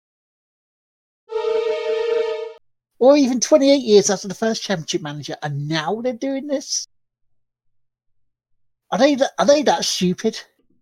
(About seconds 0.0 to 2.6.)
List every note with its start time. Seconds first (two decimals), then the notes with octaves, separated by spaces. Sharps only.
1.27 A4 A#4 D#5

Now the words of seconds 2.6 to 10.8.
Or even 28 years after the first championship manager, and now they're doing this? Are they that, are they that stupid?